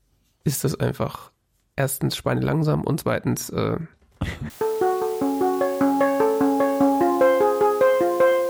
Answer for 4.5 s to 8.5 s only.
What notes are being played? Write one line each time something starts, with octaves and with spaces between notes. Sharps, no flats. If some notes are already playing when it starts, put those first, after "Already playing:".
A4
F#4
A4
C#4
F#4
C#5
C#4
C#5
A4
C#4
C#5
C#4
F4
C5
G#4
G#4
C5
F4
C5